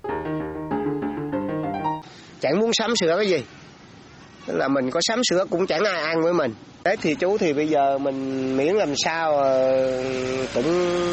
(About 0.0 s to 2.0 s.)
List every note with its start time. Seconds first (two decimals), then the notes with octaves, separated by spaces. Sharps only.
0.04 G#4
0.09 D#2 A#4
0.25 D#3
0.40 D#2
0.55 D#3
0.71 D2 G#4
0.86 D3
1.02 D2
1.17 D3
1.32 G2 C5
1.48 D#3
1.63 G2 F5
1.74 G5
1.79 D#3
1.84 A#5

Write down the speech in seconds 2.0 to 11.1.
chẳng muốn sắm sửa cái gì. Tức là mình có sắm sửa cũng chẳng ai ăn với mình. Đấy thì chú thì bây giờ mình miễn làm sao ờ, cũng